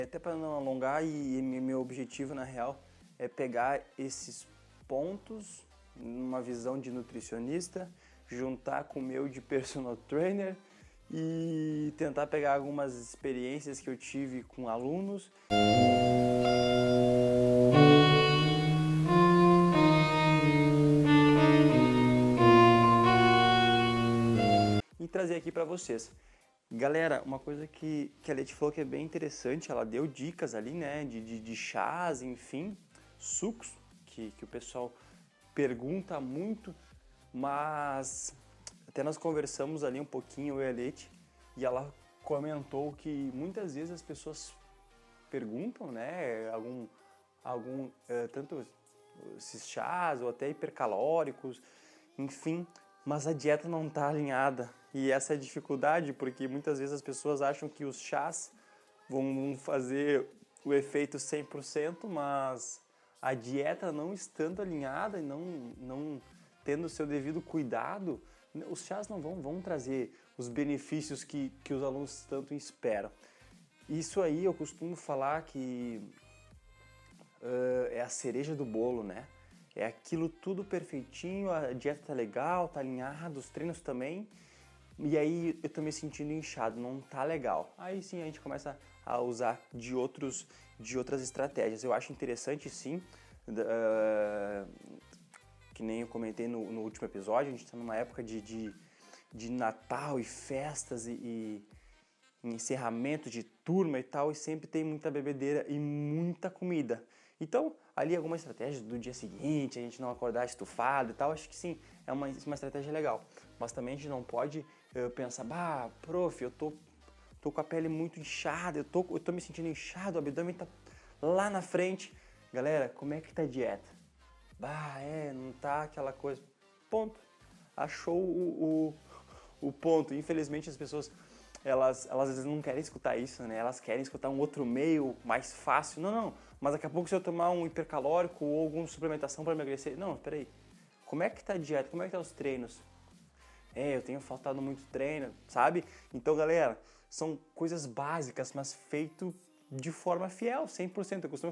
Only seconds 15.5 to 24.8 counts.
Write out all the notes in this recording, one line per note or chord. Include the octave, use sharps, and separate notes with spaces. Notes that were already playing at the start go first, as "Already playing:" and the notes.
Already playing: G#2 F5
B2
F5
D3 F#4
D3
D#3
F3 F4
D#3 D#4
D#3
D3
D3 D4
D#4
B2 D#4
A#2 F4
A#2 F#4
G#2 F5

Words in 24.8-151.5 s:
e trazer aqui para vocês. Galera, uma coisa que, que a Leti falou que é bem interessante, ela deu dicas ali, né, de, de, de chás, enfim, sucos, que, que o pessoal pergunta muito, mas até nós conversamos ali um pouquinho, eu e a Leti, e ela comentou que muitas vezes as pessoas perguntam, né, algum, algum uh, tanto esses chás ou até hipercalóricos, enfim, mas a dieta não está alinhada e essa é a dificuldade porque muitas vezes as pessoas acham que os chás vão fazer o efeito 100%, mas a dieta não estando alinhada e não, não tendo o seu devido cuidado, os chás não vão, vão trazer os benefícios que, que os alunos tanto esperam. Isso aí eu costumo falar que uh, é a cereja do bolo, né? É aquilo tudo perfeitinho, a dieta tá legal, tá alinhada, os treinos também. E aí eu tô me sentindo inchado, não tá legal. Aí sim a gente começa a usar de, outros, de outras estratégias. Eu acho interessante sim, uh, que nem eu comentei no, no, último episódio, a gente tá numa época de, de, de Natal e festas e, e encerramento de turma e tal, e sempre tem muita bebedeira e muita comida. Então, ali alguma estratégia do dia seguinte, a gente não acordar estufado e tal, acho que sim, é uma, uma estratégia legal. Mas também a gente não pode uh, pensar, bah, prof, eu tô, tô com a pele muito inchada, eu tô, eu tô me sentindo inchado, o abdômen tá lá na frente. Galera, como é que tá a dieta? Bah, é, não tá aquela coisa. Ponto. Achou o, o, o ponto. Infelizmente as pessoas elas, elas às vezes não querem escutar isso, né? Elas querem escutar um outro meio mais fácil. Não, não. Mas daqui a pouco se eu tomar um hipercalórico ou alguma suplementação para emagrecer, não, peraí. Como é que tá a dieta? Como é que tá os treinos? É, eu tenho faltado muito treino, sabe? Então, galera, são coisas básicas, mas feito de forma fiel, 100%. Eu costumo